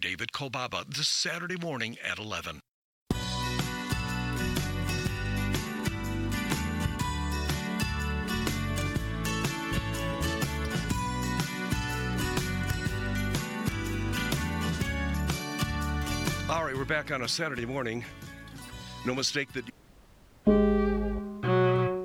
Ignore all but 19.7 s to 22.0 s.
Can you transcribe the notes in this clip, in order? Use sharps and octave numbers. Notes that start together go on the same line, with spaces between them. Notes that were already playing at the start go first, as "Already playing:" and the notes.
G#1 G#3 G4
B2 F#3